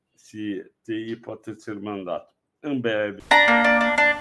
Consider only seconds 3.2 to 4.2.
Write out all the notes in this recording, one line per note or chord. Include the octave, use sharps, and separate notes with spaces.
D4 A#5
A#3
D4
D4
D4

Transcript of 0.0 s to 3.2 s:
se ter para terceiro mandato. Ambev